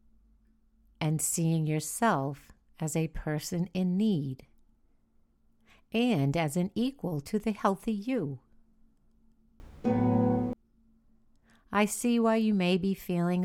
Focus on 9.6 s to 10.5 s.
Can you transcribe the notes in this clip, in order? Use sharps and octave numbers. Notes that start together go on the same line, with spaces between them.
A2 F#3 B3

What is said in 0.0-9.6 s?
and seeing yourself as a person in need and as an equal to the healthy you.